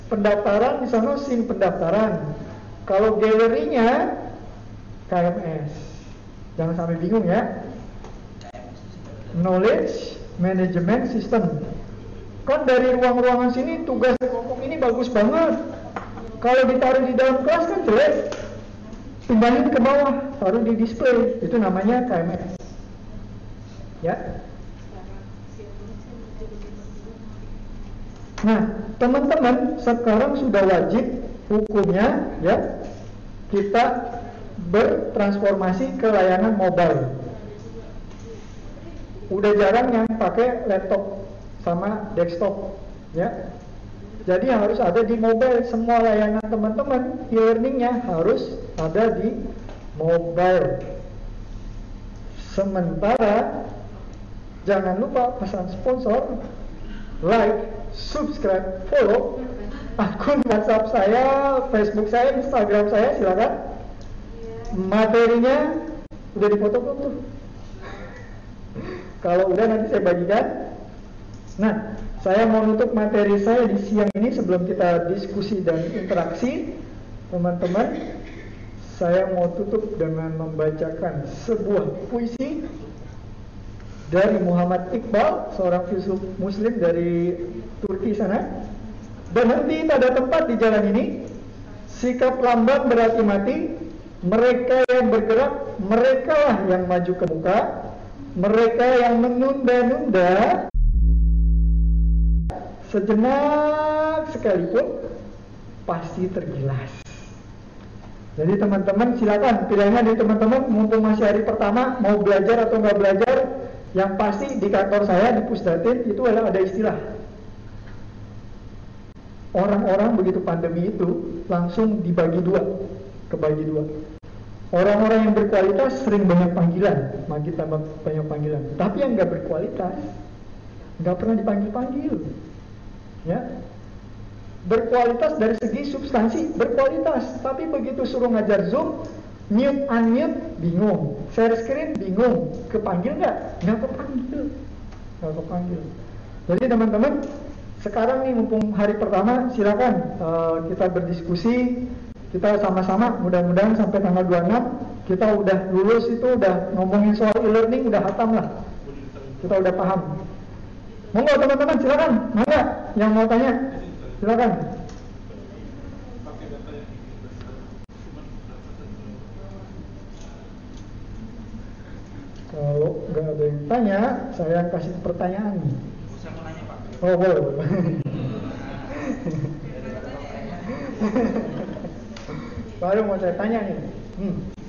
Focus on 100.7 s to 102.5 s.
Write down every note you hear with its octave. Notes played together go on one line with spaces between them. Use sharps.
D#1
A1